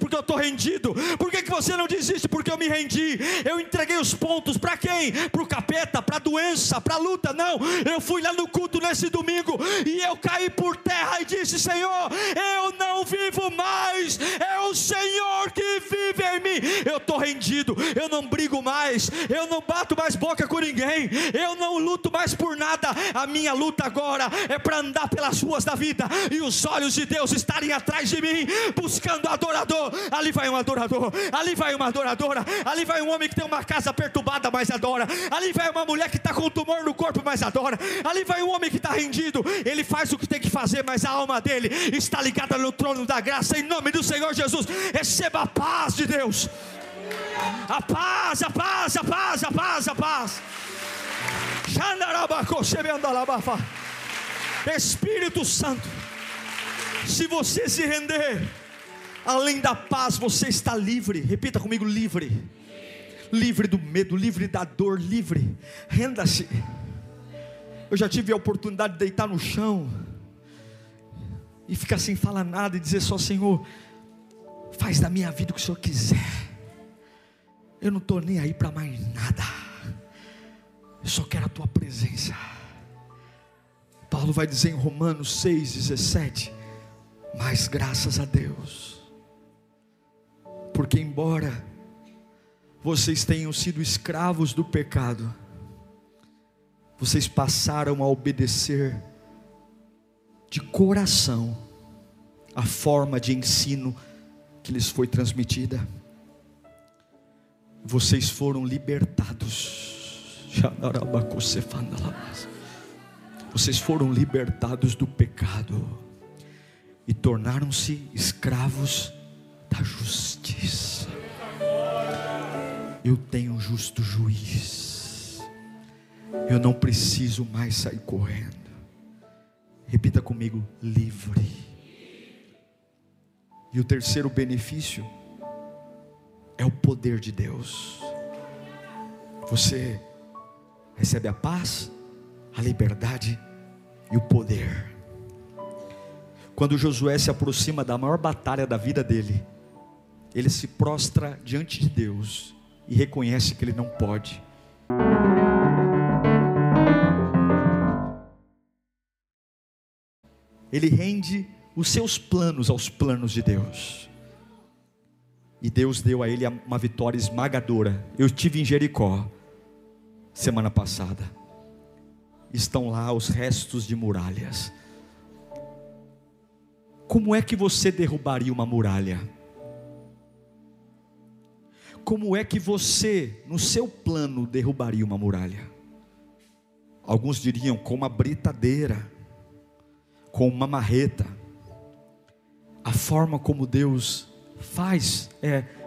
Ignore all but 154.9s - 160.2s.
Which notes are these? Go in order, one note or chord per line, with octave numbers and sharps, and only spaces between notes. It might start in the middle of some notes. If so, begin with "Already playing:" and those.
Already playing: B2
C2 A3
C2 G#3
G3
F#3
G#3
C2
D3
F#3
D3
G#1
D3 A3
F#3
D3
G#1 D#4
E3 D4
F2
C3
F2
C3 D4
F2
G1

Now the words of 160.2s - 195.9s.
Ele rende os seus planos aos planos de Deus. E Deus deu a ele uma vitória esmagadora. Eu estive em Jericó semana passada. Estão lá os restos de muralhas. Como é que você derrubaria uma muralha? Como é que você, no seu plano, derrubaria uma muralha? Alguns diriam com uma britadeira, com uma marreta. A forma como Deus faz é